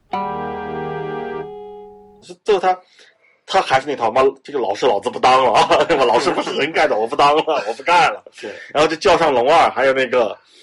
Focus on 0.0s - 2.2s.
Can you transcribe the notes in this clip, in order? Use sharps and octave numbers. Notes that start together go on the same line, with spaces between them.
D#2 G3 A#3 G4 G#4 F#5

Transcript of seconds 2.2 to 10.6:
是最后他。他还是那套妈，这个老师老子不当了啊！对吧？老师不是人干的，我不当了，我不干了。对，然后就叫上龙二，还有那个